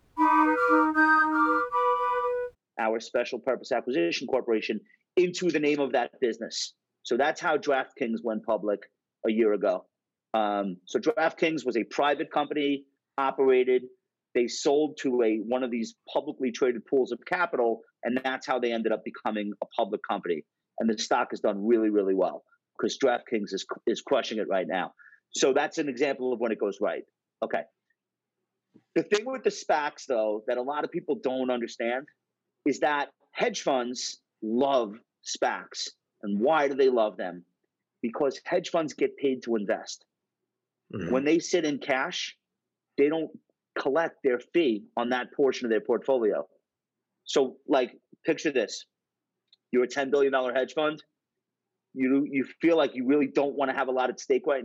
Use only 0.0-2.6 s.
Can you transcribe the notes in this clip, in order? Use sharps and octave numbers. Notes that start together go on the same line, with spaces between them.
D#4 B5 D6
B4
D6 F6
D#4
D#4 D#6 G6
D#4
D6 F6
B4
B4 B5 D6
B4
B4